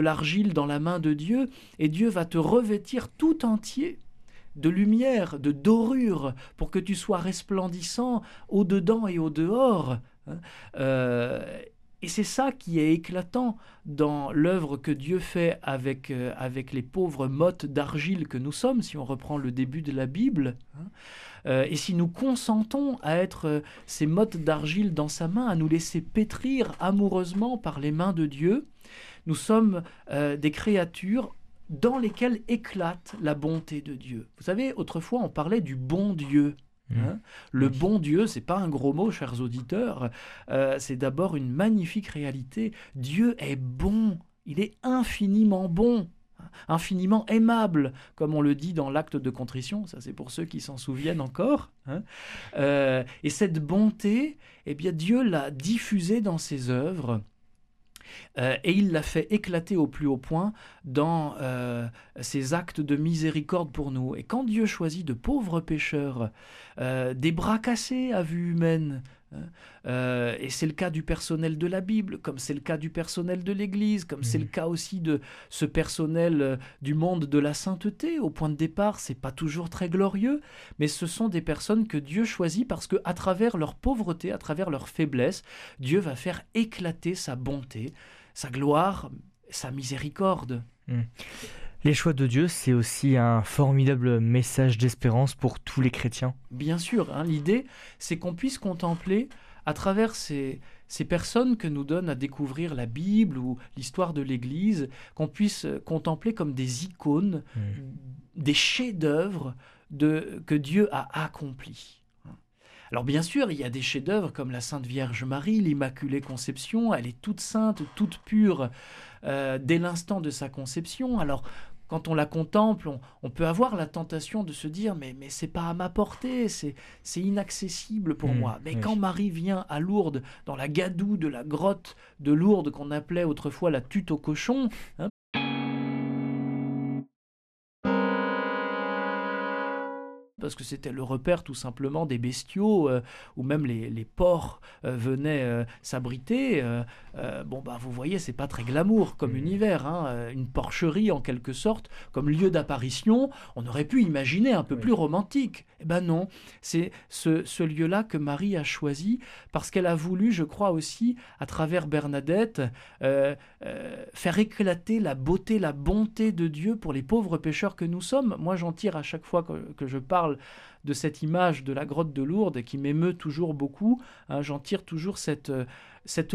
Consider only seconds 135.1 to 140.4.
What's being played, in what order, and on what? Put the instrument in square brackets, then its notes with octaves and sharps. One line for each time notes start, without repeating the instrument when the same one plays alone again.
[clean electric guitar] C#3 A#3 B3 G#5
[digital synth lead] G3 [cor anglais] G#3 [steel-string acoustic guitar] C4 A#4 [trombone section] C#4 B4